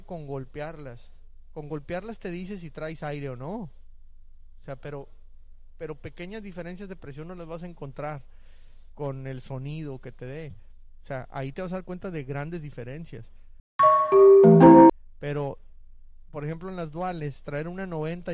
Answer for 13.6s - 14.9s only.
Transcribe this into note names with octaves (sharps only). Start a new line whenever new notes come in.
D#5 C#6
G4
E3 A3
C4 E4 C5 A#5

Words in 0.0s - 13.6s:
con golpearlas. Con golpearlas te dice si traes aire o no. O sea, pero, pero pequeñas diferencias de presión no las vas a encontrar con el sonido que te dé. O sea, ahí te vas a dar cuenta de grandes diferencias.